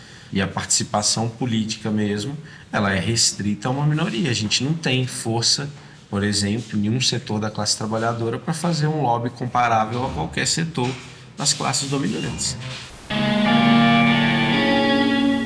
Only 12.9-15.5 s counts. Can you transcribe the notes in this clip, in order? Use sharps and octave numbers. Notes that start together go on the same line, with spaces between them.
D#2 C#3 G#3 A5 D6
A#2 D3 F#3 D5 F5 G#5
A2
C#4 D4 G#4